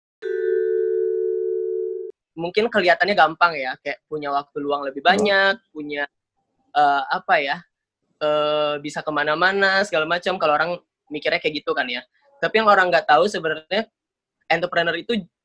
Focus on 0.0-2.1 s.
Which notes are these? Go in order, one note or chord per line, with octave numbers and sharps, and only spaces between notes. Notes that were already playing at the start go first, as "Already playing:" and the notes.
F#4 G4 A4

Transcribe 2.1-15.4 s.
mungkin kelihatannya gampang ya kayak punya waktu luang lebih banyak mm. punya uh, apa ya uh, bisa ke mana-mana segala macam kalau orang mikirnya kayak gitu kan ya tapi yang orang nggak tahu sebenarnya entrepreneur itu